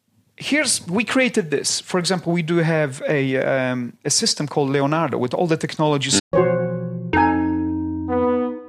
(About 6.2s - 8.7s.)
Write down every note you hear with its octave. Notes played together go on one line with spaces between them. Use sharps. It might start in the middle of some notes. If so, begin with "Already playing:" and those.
B2 E3 F3 F#4 C5 C#5
F2 C4 D#4 A4 G#5
B3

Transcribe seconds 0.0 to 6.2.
here's we created this. For example, we do have a um, a system called Leonardo with all the technologies